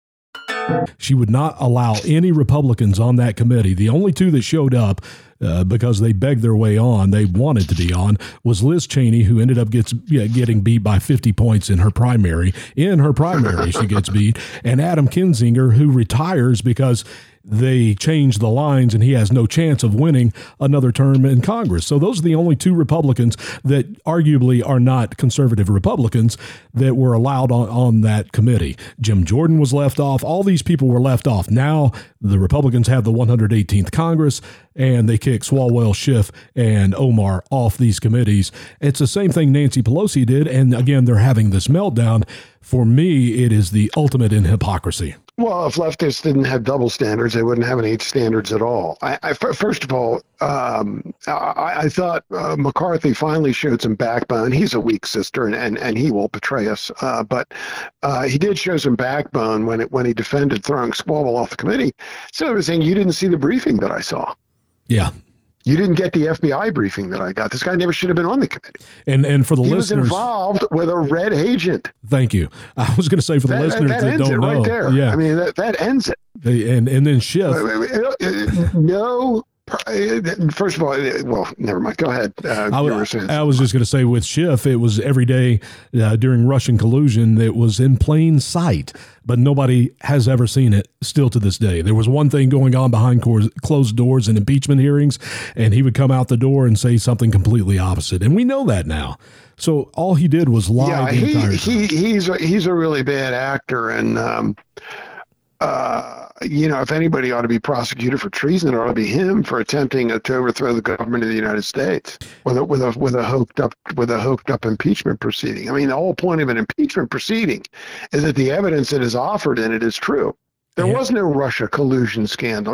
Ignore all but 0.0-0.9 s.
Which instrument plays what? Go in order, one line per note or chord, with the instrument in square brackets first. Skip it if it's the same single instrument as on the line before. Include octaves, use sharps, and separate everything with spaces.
[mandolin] F6 [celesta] F#7
[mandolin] A3 B3 A5
[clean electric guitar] E2 C3 D#3 [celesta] A#4 B4 F5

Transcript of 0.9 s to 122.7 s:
She would not allow any Republicans on that committee. The only two that showed up uh, because they begged their way on, they wanted to be on, was Liz Cheney, who ended up gets getting beat by 50 points in her primary. In her primary, she gets beat, and Adam Kinzinger, who retires because they change the lines and he has no chance of winning another term in Congress. So those are the only two Republicans that arguably are not conservative Republicans that were allowed on, on that committee. Jim Jordan was left off. All these people were left off. Now the Republicans have the 118th Congress and they kick Swalwell, Schiff, and Omar off these committees. It's the same thing Nancy Pelosi did. And again, they're having this meltdown. For me, it is the ultimate in hypocrisy. Well, if leftists didn't have double standards, they wouldn't have any standards at all. I, I first of all, um, I, I, thought uh, McCarthy finally showed some backbone. He's a weak sister, and, and, and he will betray us. Uh, but uh, he did show some backbone when it, when he defended throwing Swalwell off the committee. So I was saying, you didn't see the briefing that I saw. Yeah, you didn't get the FBI briefing that I got. This guy never should have been on the committee. And and for the he listeners, was involved with a red agent. Thank you. I was going to say for the that, listeners that, that, don't know, right there. yeah, I mean that, that ends it. And and then Schiff. No First of all, well, never mind. Go ahead. Uh, I, I, was just going to say with Schiff, it was every day uh, during Russian collusion that was in plain sight, but nobody has ever seen it still to this day. There was one thing going on behind closed doors in impeachment hearings, and he would come out the door and say something completely opposite. And we know that now. So all he did was lie. Yeah, he, he, he's a, he's a really bad actor, and um, uh, you know, if anybody ought to be prosecuted for treason, it ought to be him for attempting to overthrow the government of the United States with a with a with a hoped up with a hoped up impeachment proceeding. I mean, the whole point of an impeachment proceeding is that the evidence that is offered in it is true. There yeah. was no Russia collusion scandal.